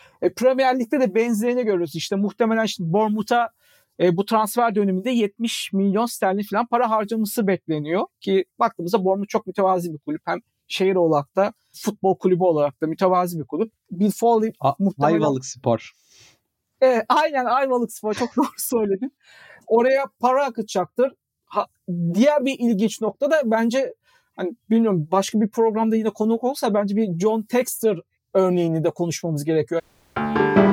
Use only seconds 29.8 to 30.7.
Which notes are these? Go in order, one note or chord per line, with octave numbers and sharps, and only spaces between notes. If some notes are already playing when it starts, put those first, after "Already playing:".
D2
D3 G3
A#1 E2 G3 E4